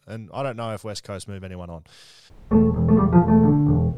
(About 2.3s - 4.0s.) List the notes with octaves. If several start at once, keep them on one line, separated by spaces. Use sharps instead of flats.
E1 A3
E1
A3
E1 G3
F3
E1
A3
D3
E1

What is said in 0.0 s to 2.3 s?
and I don't know if West Coast move anyone on.